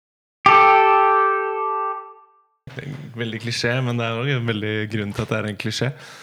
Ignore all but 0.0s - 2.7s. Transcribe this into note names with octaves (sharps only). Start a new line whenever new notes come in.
G4 A4